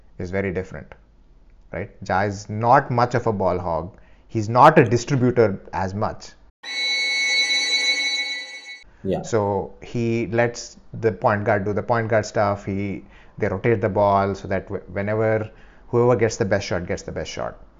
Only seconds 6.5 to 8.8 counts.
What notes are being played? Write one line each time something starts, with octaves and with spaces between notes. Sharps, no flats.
B6 C#7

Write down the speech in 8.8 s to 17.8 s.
Yeah. So he lets the point guard do the point guard stuff. He they rotate the ball so that wh- whenever whoever gets the best shot gets the best shot.